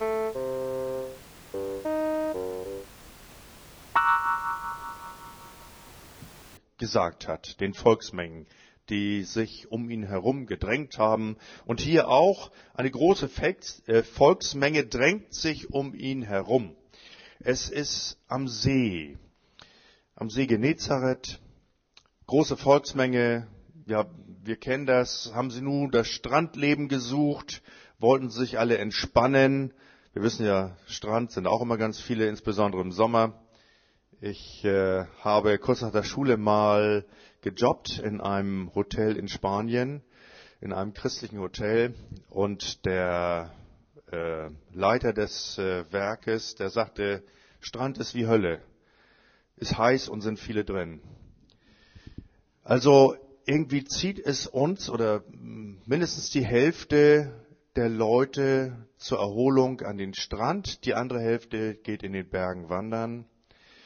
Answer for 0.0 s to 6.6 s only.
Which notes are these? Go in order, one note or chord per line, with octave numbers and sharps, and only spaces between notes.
A3
C3
G2
D#4
F#2
G2
A#5 C#6 D6 E6 F#6